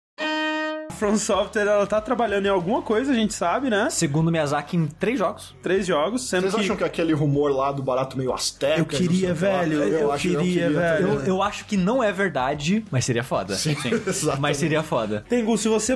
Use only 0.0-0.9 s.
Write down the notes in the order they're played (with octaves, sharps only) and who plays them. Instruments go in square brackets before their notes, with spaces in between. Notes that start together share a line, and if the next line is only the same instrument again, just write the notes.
[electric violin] D#4 D#5